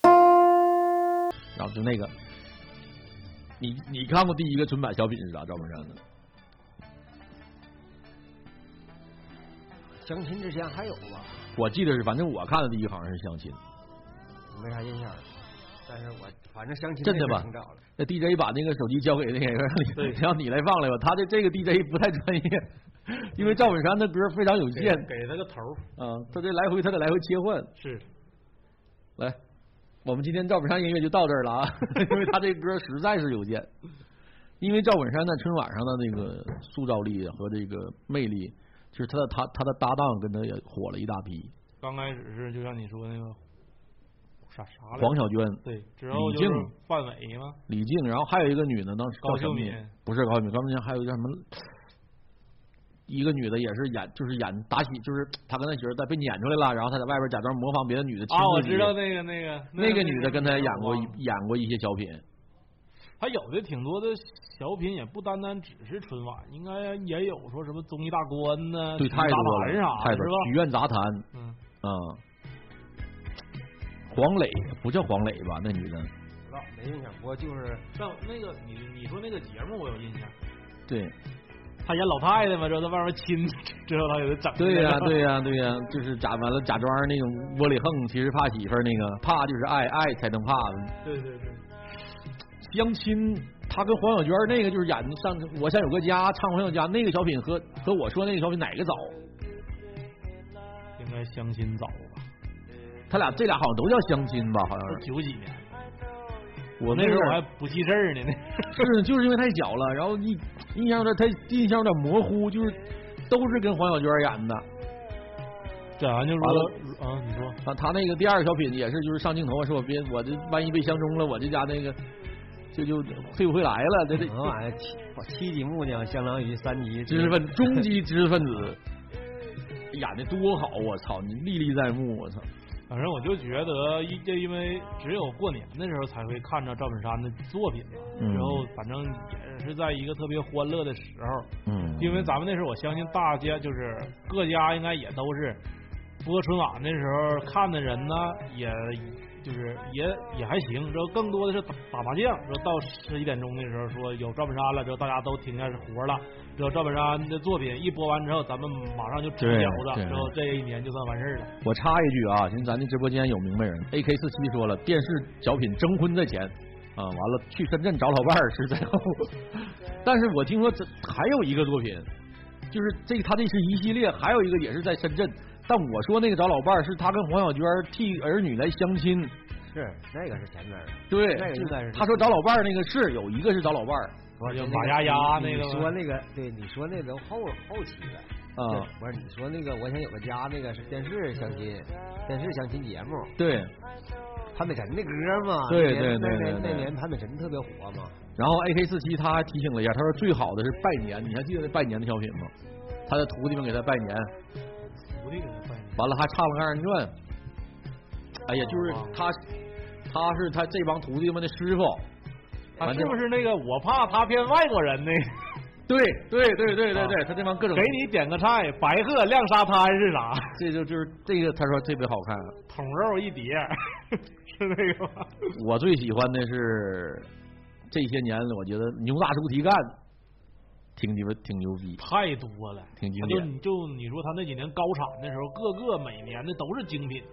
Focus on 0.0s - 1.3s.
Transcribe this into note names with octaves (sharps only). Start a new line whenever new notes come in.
F4